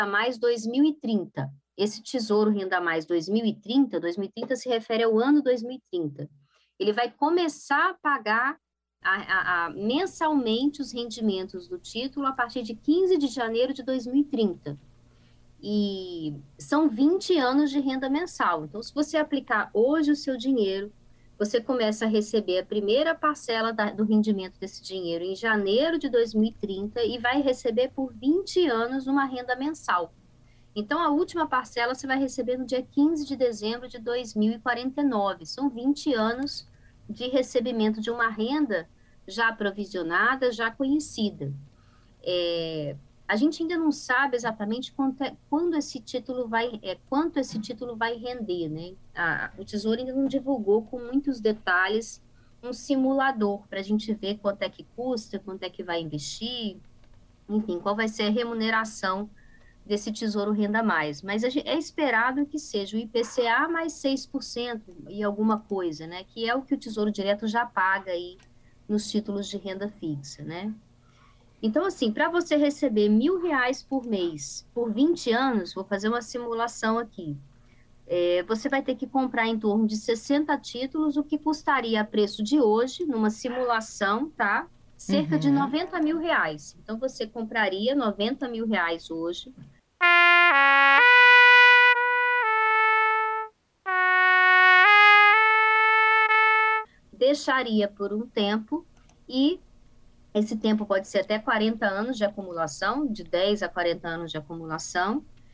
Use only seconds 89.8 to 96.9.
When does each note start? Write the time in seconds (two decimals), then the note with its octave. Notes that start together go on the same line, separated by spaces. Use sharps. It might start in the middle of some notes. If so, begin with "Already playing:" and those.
90.02 F4
90.51 C#4
90.99 B4
91.95 B4
92.43 A4
93.88 F#4
94.85 G#4
95.33 A4
96.29 A4